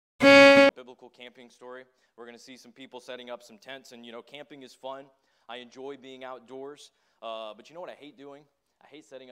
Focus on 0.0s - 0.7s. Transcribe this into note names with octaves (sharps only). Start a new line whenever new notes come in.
C#4